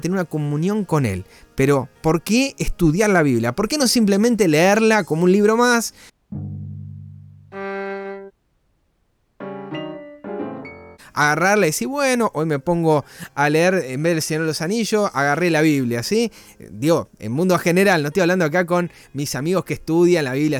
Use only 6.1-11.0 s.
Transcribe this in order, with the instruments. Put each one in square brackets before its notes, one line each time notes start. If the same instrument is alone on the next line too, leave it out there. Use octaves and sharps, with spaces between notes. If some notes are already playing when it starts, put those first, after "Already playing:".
[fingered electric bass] G2 D3 G#3
[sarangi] G3
[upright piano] C#3 G3 C#4 D4
D#3 F#3 D4 D#5 B6 F7
D4
G3 G#3 D4 F4 G#4
A1 A2 C#3 C4
F1 C#7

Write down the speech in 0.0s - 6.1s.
a tener una comunión con Él. Pero, ¿por qué estudiar la Biblia? ¿Por qué no simplemente leerla como un libro más,